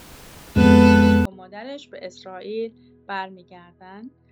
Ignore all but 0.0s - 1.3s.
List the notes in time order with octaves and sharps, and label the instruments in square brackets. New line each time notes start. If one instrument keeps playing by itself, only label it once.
[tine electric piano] F2 G#3 [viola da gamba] B3 A4 B4